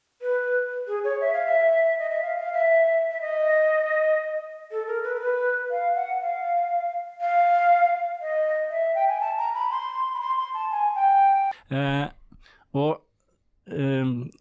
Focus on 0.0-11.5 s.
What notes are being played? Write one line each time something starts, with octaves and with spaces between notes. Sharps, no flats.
B4
G#4
C#5
E5
F5
E5
D#5
E5
F5
F5
E5
E5
D#5
A4
A#4
B4
A#4
B4
F5
F#5
F5
F5
D#5
E5
G5
G#5
A5
A#5
B5
C6
B5
C6
C6
A5
G#5
G5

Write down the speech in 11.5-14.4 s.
Eh, og eh,